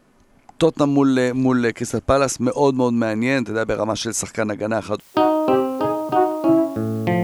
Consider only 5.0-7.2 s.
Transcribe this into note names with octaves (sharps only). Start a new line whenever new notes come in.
D#4 F#4
C4 G4
D#4 G#4
D#4 F#4
C#4 E4
A2
F3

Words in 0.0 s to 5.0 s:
טוטנאם מול, מול קריסטל פאלאס מאוד מאוד מעניין, אתה יודע, ברמה של שחקן הגנה אחד